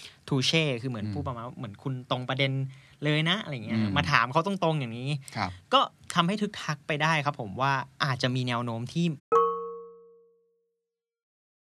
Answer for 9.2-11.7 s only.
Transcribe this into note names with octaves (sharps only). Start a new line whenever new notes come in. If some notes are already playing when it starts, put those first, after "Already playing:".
A#4 C#6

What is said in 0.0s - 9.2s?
ทูเช่คือเหมือนอืมพูดประมาณว่าเหมือนคุณตรงประเด็นเลยนะอะไรเงี้ยอืมมาถามเขาตรงๆอย่างนี้ครับก็ทำให้ทึกทักไปได้ครับ ผมว่าอาจจะมีแนวโน้มที่